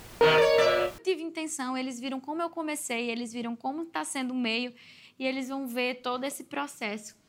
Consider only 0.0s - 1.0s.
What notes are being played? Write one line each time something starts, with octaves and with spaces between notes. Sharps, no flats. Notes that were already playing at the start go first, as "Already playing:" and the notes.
B2 D#3 B3 A#4
C#5 D5
A#2 D5 E5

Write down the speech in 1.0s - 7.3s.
tive intenção, eles viram como eu comecei, eles viram como está sendo o meio e eles vão ver todo esse processo.